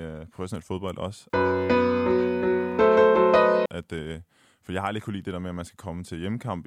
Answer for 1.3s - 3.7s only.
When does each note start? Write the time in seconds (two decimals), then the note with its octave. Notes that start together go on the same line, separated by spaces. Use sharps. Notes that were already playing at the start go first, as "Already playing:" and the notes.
1.33 F#2 B4
1.70 B3 B4
2.06 F#3
2.43 F#3
2.79 A3 A4 C5
2.97 A4 C5
3.15 F#3 A4 C5
3.34 B4 D#5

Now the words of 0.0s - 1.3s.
uh, professionel fodbold også.